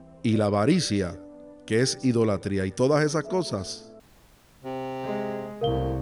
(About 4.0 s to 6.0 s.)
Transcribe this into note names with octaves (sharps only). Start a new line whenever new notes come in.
C3
G#3
C2 A2 A#4 F5 G7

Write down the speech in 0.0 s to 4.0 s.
y la avaricia, que es idolatría. Y todas esas cosas